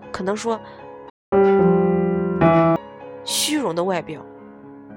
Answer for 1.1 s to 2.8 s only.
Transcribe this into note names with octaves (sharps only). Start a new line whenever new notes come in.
G3
F3
E3